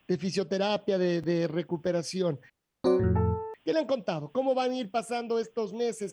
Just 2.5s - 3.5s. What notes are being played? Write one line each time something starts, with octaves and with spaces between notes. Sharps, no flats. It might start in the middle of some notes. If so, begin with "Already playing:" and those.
F#3 C4 F#4 D5
F2 A2
A4 A5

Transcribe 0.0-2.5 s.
fisioterapia, de, recuperación.